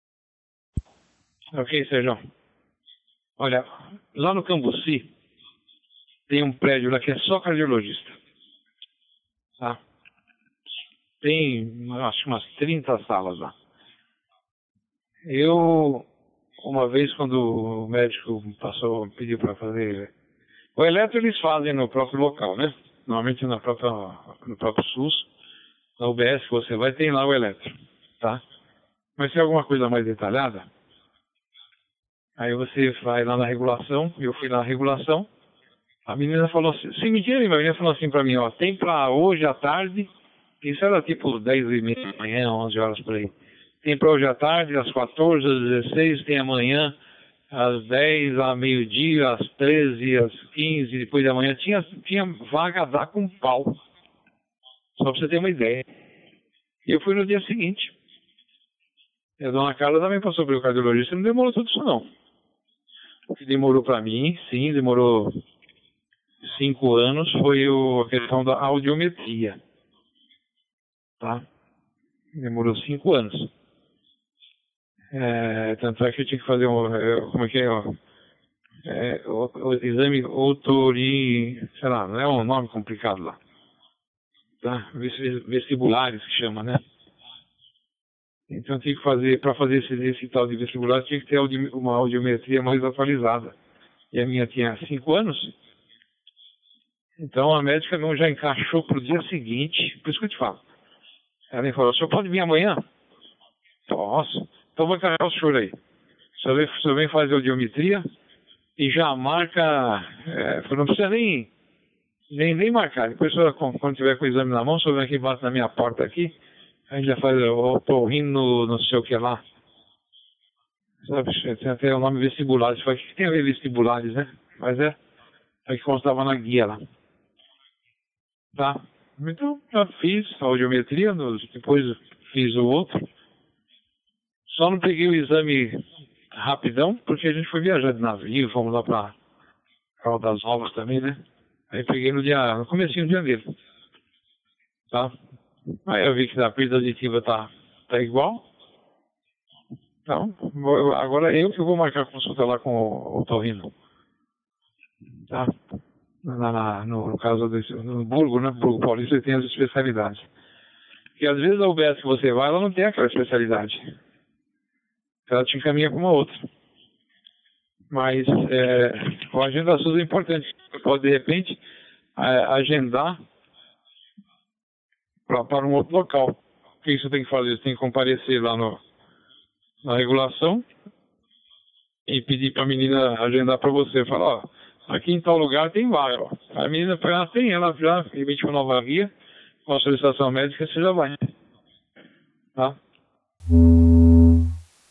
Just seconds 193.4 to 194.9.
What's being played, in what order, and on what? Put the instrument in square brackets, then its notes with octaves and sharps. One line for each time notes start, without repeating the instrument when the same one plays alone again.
[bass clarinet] E2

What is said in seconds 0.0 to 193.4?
Ok, Sérgio. Olha, lá no Cambuci, tem um prédio lá que é só cardiologista. Tá? Tem, acho umas 30 salas lá. Eu, uma vez, quando o médico passou, pediu para fazer. O eletro eles fazem no próprio local, né? Normalmente na própria, no próprio SUS, na UBS que você vai, tem lá o eletro, tá? Mas se é alguma coisa mais detalhada, aí você vai lá na regulação, eu fui na regulação, a menina falou assim, sim, mentira, a menina falou assim pra mim, ó, tem pra hoje à tarde, isso era tipo 10 e meia da manhã, 11 horas por aí. Tem pra hoje à tarde, às 14, às 16, tem amanhã, às 10, às meio-dia, às 13, às 15, depois da manhã. Tinha, tinha vaga dar com pau. Só pra você ter uma ideia. E eu fui no dia seguinte. A dona Carla também passou pelo cardiologista, não demorou tudo isso não. Demorou para mim, sim, demorou cinco anos foi o, a questão da audiometria. Tá? Demorou cinco anos. É, tanto é que eu tinha que fazer um. É, como é que é? é o, o, exame autori. sei lá, não é um nome complicado lá. Tá? Vestibulares que chama, né? Então tinha que fazer, para fazer esse, esse tal de vestibular, tinha que ter uma audiometria mais atualizada. E a minha tinha cinco anos, então a médica não já encaixou para o dia seguinte, por isso que eu te falo. Ela me falou, o senhor pode vir amanhã? Posso. Então vou encaixar o senhor aí. O senhor vem, o senhor vem fazer audiometria e já marca, é, não precisa nem, nem, nem marcar. Depois, senhor, quando tiver com o exame na mão, o senhor vem aqui bate na minha porta aqui, a gente já faz o otorrino, não sei o que lá. Sabe, tem até o nome vestibulares. O que tem a ver vestibulares, né? Mas é, é que constava na guia lá. Tá. Então, já fiz audiometria, depois fiz o outro. Só não peguei o exame rapidão, porque a gente foi viajar de navio, fomos lá para Caldas Novas também, né? Aí peguei no dia, no comecinho de janeiro. Tá? Aí eu vi que a perda auditiva tá, tá igual. Então, agora eu que vou marcar consulta lá com o, o Torrino. Tá? Na, no, no, caso do Burgo, né? Burgo Paulista, tem as especialidades. Porque às vezes a UBS que você vai, ela não tem aquela especialidade. Ela te encaminha para uma outra. Mas é, o agenda SUS é importante. Você pode, de repente, agendar para um outro local. O que você tem que fazer? Você tem que comparecer lá no, na regulação e pedir para a menina agendar para você. Falar, ó, aqui em tal lugar tem vaga. Ó. A menina ela tem, ela já emite uma nova guia, com a solicitação médica, você já vai. Tá?